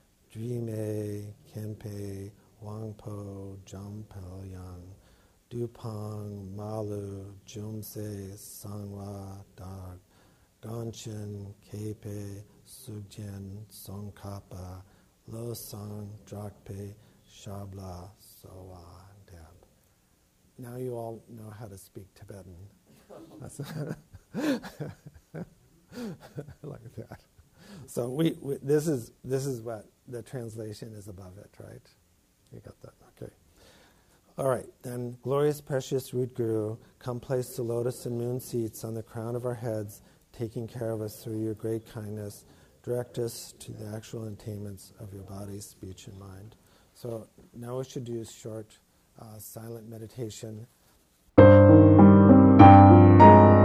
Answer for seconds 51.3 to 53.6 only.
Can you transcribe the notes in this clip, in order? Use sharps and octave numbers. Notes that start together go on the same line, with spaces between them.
G2 C5
D#3
G3
C4
G2 G5
F3
G#3 A#5